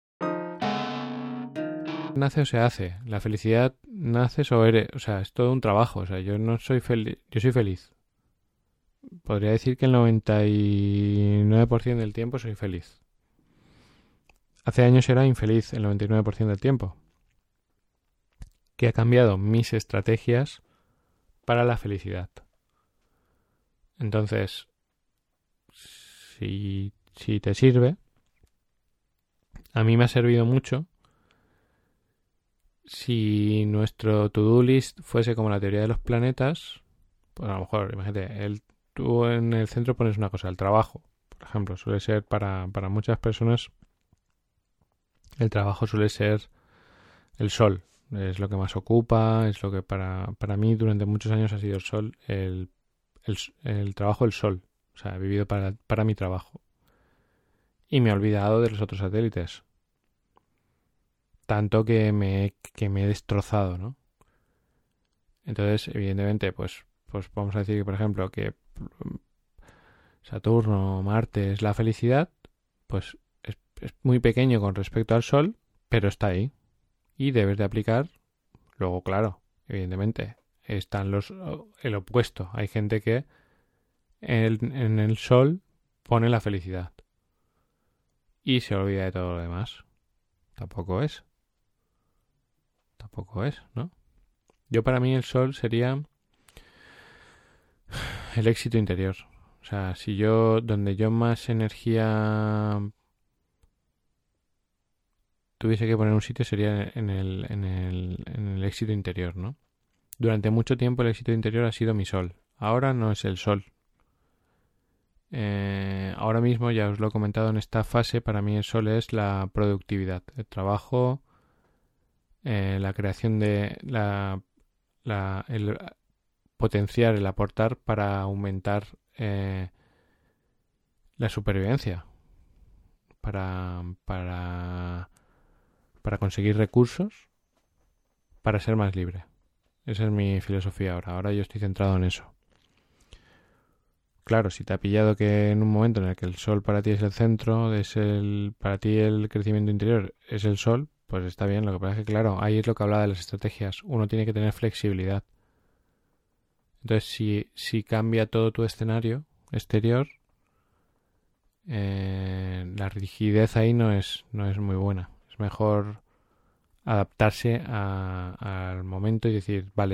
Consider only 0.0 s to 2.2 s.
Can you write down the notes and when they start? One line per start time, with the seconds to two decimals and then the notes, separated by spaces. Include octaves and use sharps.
0.21 F3 D#4 D#6
0.62 C#3 G#3 A#3 B3 A4 F#5 G#5
1.56 D#3 F3
1.87 D3 E4